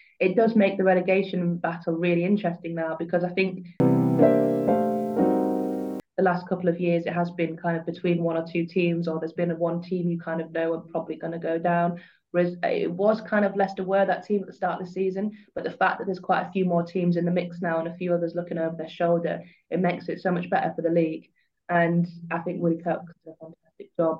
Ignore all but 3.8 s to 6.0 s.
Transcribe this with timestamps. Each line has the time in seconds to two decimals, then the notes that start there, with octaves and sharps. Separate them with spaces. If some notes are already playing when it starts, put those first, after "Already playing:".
Already playing: C3 E3 G3 B3
4.19 A#3 D4 G4 C5 E5
4.67 A3 D4 G4 C5 F5
5.16 G3 C4 D#4 F#4 A#4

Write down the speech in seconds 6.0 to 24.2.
the last couple of years it has been kind of between one or two teams, or there's been a one team you kind of know are probably going to go down. Whereas it was kind of Leicester were that team at the start of the season, but the fact that there's quite a few more teams in the mix now and a few others looking over their shoulder, it makes it so much better for the league. And I think Willie Kirk does a fantastic job.